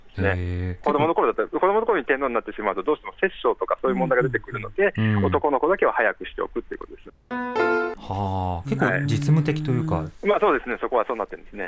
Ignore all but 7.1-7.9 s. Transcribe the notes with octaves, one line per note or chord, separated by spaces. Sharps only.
B3
F4 A4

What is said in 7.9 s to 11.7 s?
はあ。結構実務的というか、まあそうですね、そこはそうなってるんですね。